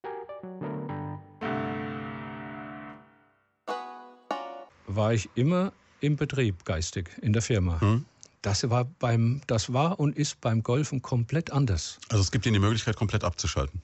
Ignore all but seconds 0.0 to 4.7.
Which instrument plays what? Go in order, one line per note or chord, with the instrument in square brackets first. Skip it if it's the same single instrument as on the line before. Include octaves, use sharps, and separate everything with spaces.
[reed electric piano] F#4 G4 A#4 G#5
D5
F#3
D3 F#3 A3 B3 A#4 B4
G2 D3 A4 G5 A#5 B5
[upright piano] C2 G2 D3 A3
[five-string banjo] B3 F#4 G#4 B4
C#4 F4 F#4 D5 A#5